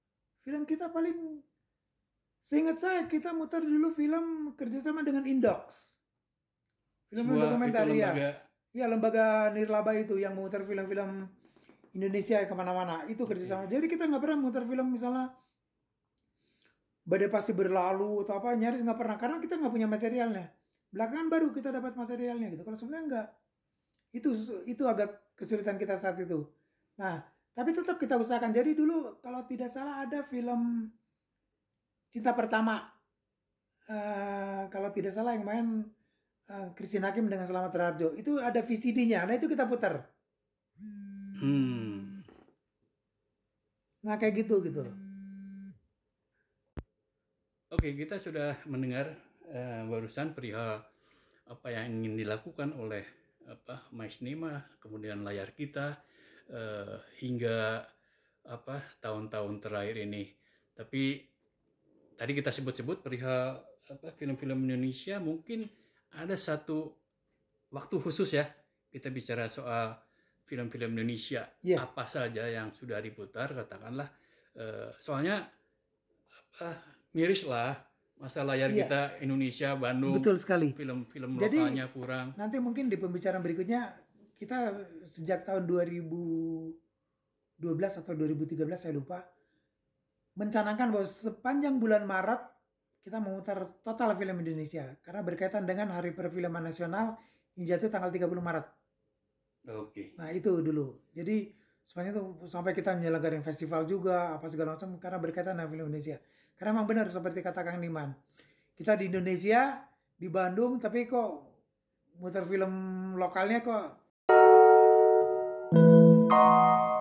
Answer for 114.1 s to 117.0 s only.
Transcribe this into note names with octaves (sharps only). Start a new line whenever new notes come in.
F#4 A4 D#5 F#5 A#5 F6
E3 A3 B4
D#5 F#5 A#5 C6 C#6 D#6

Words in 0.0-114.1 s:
film kita paling seingat saya kita muter dulu film kerjasama dengan Indox. Film Sebuah dokumenter ya. lembaga Iya lembaga Nirlaba itu yang memutar film-film Indonesia ke mana-mana itu kerjasama. Jadi kita nggak pernah muter film misalnya badai pasti berlalu atau apa nyaris nggak pernah karena kita nggak punya materialnya. Belakangan baru kita dapat materialnya gitu. Kalau sebenarnya nggak itu itu agak kesulitan kita saat itu. Nah tapi tetap kita usahakan. Jadi dulu kalau tidak salah ada film Cinta Pertama. Eh, kalau tidak salah yang main Christine Hakim dengan Selamat Raharjo itu ada VCD-nya. Nah itu kita putar. Hmm. Nah kayak gitu gitu loh. Oke, kita sudah mendengar eh, barusan perihal apa yang ingin dilakukan oleh apa Cinema, kemudian layar kita eh, hingga apa tahun-tahun terakhir ini. Tapi tadi kita sebut-sebut perihal apa film-film Indonesia mungkin ada satu waktu khusus ya kita bicara soal film-film Indonesia Iya. apa saja yang sudah diputar katakanlah eh, soalnya apa miris lah masa layar Iya. kita Indonesia Bandung Betul sekali. film-film Jadi- lokalnya kurang Nanti mungkin di pembicaraan berikutnya kita sejak tahun 2012 atau 2013 saya lupa mencanangkan bahwa sepanjang bulan Maret kita memutar total film Indonesia karena berkaitan dengan Hari Perfilman Nasional yang jatuh tanggal 30 Maret. oke Nah itu dulu. Jadi sebenarnya tuh sampai kita menyelenggarakan festival juga apa segala macam karena berkaitan dengan film Indonesia. Karena memang benar seperti kata Kang Niman. Kita di Indonesia di Bandung tapi kok muter film lokalnya kok